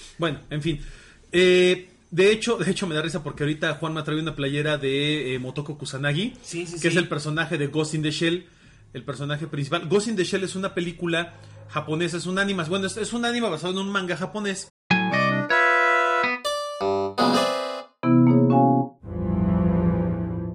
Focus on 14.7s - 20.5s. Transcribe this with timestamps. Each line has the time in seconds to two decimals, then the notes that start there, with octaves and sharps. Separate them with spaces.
14.91 A2 F#3 G#5
15.11 C2 D5 D#5 C#6 D6
15.30 D4
15.50 F4 B4 C#5 E5
16.24 B3
16.45 D5 D6
16.81 G2
17.18 A#2 C#3 F#3 G#3 B3
17.33 C4 G#4 B4 D5 E5
18.03 C3 E3 B3 E4 B5
18.27 A#3 D#4 G#4 C#5
18.50 C#4 F#4 C#5 F5 G#5
19.03 A1 E2 G2 E3 F3